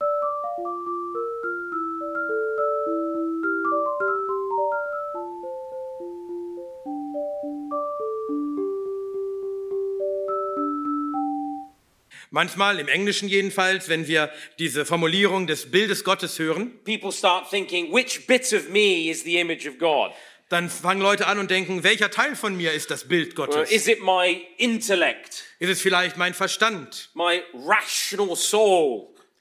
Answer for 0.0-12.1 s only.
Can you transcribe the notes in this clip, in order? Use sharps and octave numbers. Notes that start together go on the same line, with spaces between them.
D5 E6
D6
D5
F5
F4
D6
F4 D6
A#4 E6
F4 F6
E4 E6
D5
F6
A4
D5 E6
E4
E4
G4 F6
D6
D5
C6
G4 F6
E6
G4 C6
A#5
D5
F6
D5
E6
F4 A5
C5
C5
F4
F4
C5
D4 G5
D5
D4
D5 D6
A4
D4
G4
G4
G4
G4
G4
D5
G4 E6
D4 E6
D4 E6
D4 G5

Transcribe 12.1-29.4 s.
Manchmal, im Englischen jedenfalls, wenn wir diese Formulierung des Bildes Gottes hören, people start thinking, which bit of me is the image of God? dann fangen Leute an und denken, welcher Teil von mir ist das Bild Or Gottes? is it my intellect, Ist es vielleicht mein Verstand my rational soul?